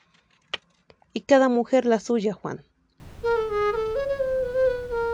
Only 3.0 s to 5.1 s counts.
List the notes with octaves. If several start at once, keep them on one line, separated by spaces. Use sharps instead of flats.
A#4
A4
G#4
A#4
A4
C#5
C#5
C5
B4
C5
B4
B4
A#4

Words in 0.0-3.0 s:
Y cada mujer la suya, Juan.